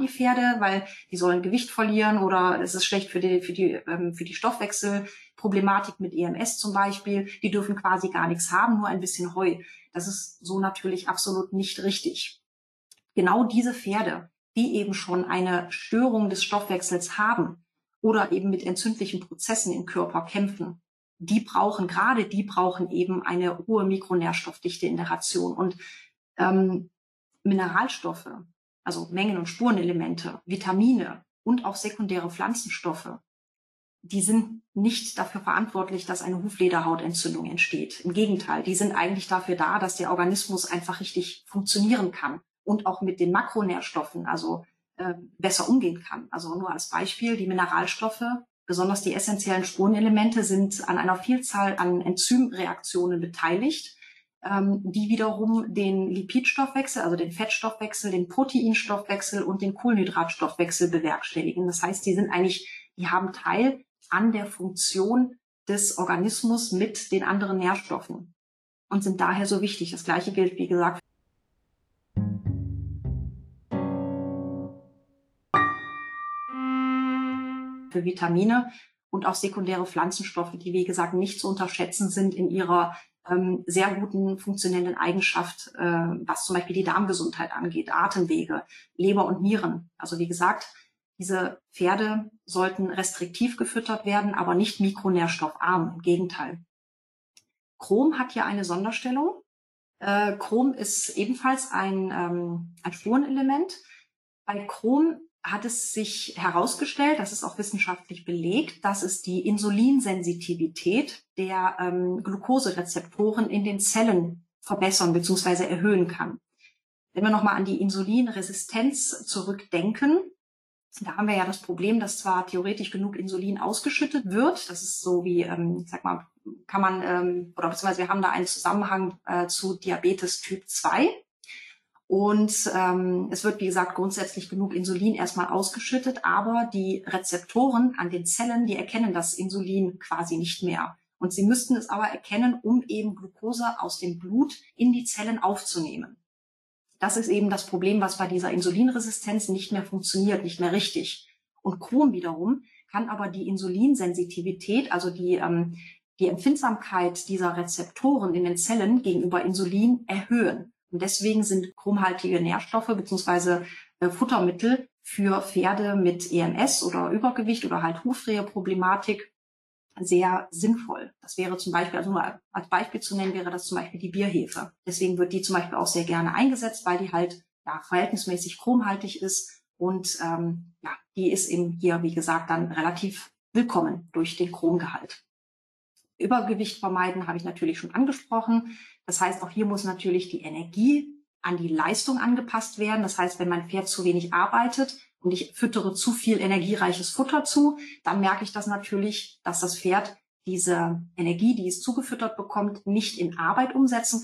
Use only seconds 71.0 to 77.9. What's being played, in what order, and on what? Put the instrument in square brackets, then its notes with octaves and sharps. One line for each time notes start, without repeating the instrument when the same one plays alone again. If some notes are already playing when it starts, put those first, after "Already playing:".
[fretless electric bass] G#2 F#3 G#3
D2 G2 A#2 C#4
B1 E2 C3
[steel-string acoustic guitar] G2 C3 F#3 C#4
[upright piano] D6 A#6
[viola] C4